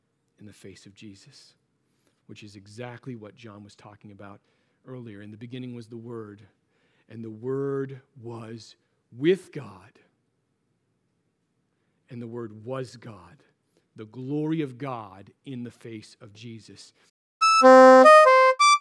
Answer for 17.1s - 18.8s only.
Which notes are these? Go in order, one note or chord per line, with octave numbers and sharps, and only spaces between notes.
E6
C4
D#5
C5
D6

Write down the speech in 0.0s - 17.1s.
in the face of Jesus, which is exactly what John was talking about earlier. In the beginning was the Word, and the Word was with God, and the Word was God. The glory of God in the face of Jesus.